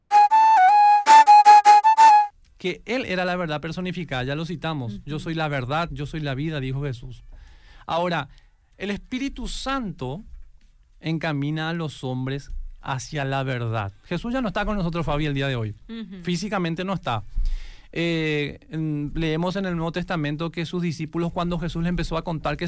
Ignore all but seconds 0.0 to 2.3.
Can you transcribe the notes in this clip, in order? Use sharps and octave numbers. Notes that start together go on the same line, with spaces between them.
G#5
A5
F#5
G#5
A5
G#5
G#5
G#5
A5
A5
G#5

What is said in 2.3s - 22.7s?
que Él era la verdad personificada, ya lo citamos, yo soy la verdad, yo soy la vida, dijo Jesús. Ahora, el Espíritu Santo encamina a los hombres hacia la verdad. Jesús ya no está con nosotros, Fabi, el día de hoy. Físicamente no está. Eh, leemos en el Nuevo Testamento que sus discípulos, cuando Jesús les empezó a contar que